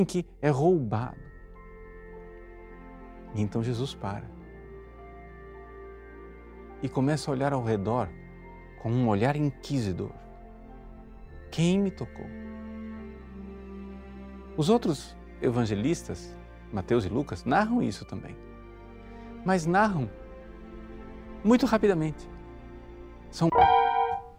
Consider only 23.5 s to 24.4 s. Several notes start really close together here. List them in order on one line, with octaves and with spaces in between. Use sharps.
B5 A#4 F#5 G5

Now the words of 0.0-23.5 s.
que é roubado. E então Jesus para e começa a olhar ao redor com um olhar inquisidor. Quem me tocou? Os outros evangelistas, Mateus e Lucas, narram isso também. Mas narram muito rapidamente. São